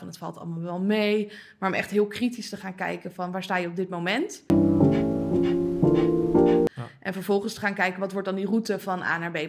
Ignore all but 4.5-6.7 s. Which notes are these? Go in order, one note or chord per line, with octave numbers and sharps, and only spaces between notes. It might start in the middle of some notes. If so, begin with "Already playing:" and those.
Already playing: G2 E3 G3 C#4 E4
E3 A3 C#4 G4
F3 C#4 F4
E3 A#3 D4 F4 A4
F3 A#3 D4 G4